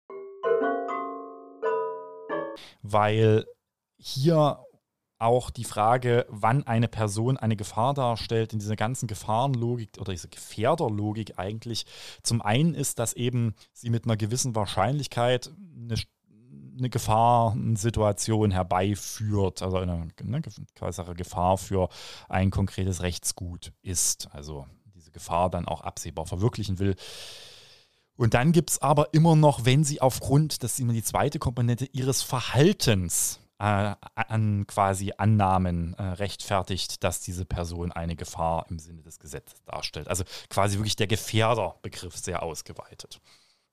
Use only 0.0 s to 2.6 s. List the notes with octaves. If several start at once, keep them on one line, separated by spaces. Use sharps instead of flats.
G4
G4 A4 A#4 C5 E5 C6
C#4 C5 F5 C#6
F#4 C#6 D#6
A4 C5 D#5 B5 D#6
D#4 E4 G#4 C#5 D5 C#6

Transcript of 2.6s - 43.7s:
weil hier auch die Frage, wann eine Person eine Gefahr darstellt, in dieser ganzen Gefahrenlogik oder dieser Gefährderlogik eigentlich. Zum einen ist, dass eben sie mit einer gewissen Wahrscheinlichkeit eine, eine Gefahrensituation herbeiführt, also eine, eine Gefahr für ein konkretes Rechtsgut ist. Also diese Gefahr dann auch absehbar verwirklichen will. Und dann gibt es aber immer noch, wenn sie aufgrund, das ist immer die zweite Komponente, ihres Verhaltens äh, an quasi Annahmen äh, rechtfertigt, dass diese Person eine Gefahr im Sinne des Gesetzes darstellt. Also quasi wirklich der Gefährderbegriff sehr ausgeweitet.